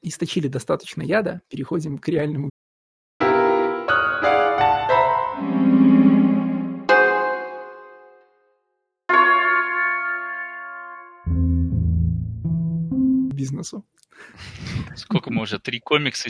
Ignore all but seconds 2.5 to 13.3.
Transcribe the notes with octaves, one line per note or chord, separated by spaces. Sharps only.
B3 E4 F4 G4 A#4
C#5 D#6 F6 F#6
E4 G#4 D5 F5 F#5
F#5 A5
C5 E5 A#5 B5
F3 G3 G#3 C4 C#4
F#4 G#4 C5
F4 C#5
E2 C4
A1 E2 A2
E3
C4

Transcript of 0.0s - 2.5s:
источили достаточно яда, переходим к реальному